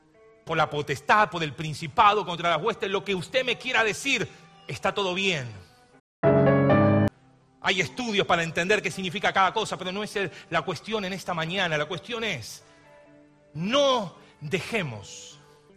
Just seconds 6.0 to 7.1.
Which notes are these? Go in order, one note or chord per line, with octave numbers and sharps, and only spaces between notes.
F#2 C#3 G#3 D4 E5
C#5
G#1 G#2 G#3 D5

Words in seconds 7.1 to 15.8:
Hay estudios para entender qué significa cada cosa, pero no es la cuestión en esta mañana. La cuestión es, no dejemos